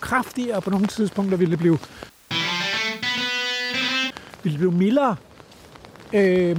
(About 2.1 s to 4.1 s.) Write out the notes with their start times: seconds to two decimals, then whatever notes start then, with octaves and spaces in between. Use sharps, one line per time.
2.32 E3
2.41 G3
2.46 F3
2.60 G3
2.74 A3
3.03 B3
3.18 B3
3.75 C4
3.82 B3
3.89 C4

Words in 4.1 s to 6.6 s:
ville det blive mildere. Øh,